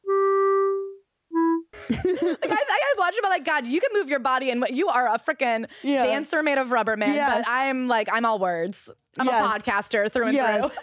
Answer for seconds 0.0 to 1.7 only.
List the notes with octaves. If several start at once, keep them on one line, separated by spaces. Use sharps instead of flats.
G4
E4